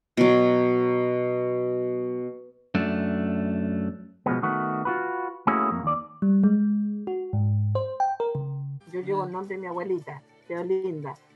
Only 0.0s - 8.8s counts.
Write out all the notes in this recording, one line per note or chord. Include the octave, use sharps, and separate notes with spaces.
B2 F#3
F#2 A3 D4
B2 F3 G#3 B3
D#3 A3 B3 F#4
F4 F#4 B4
A3 A#3 C#4 E4 F#4 G#4
F2 A#3
D#2 D5
G3
G#3
F#4
G#2
C5
G5
A#4
C#3